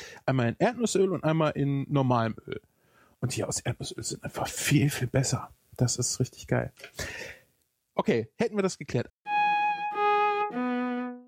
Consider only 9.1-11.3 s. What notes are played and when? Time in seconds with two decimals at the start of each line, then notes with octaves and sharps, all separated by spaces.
9.28 G#5
9.94 G#4
10.53 B3